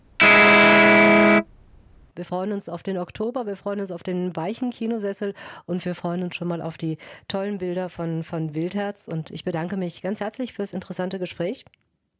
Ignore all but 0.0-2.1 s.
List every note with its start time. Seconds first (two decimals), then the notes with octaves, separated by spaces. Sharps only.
0.21 G#3 E4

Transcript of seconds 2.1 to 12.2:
Wir freuen uns auf den Oktober, wir freuen uns auf den weichen Kinosessel und wir freuen uns schon mal auf die tollen Bilder von, von Wildherz. Und ich bedanke mich ganz herzlich fürs interessante Gespräch.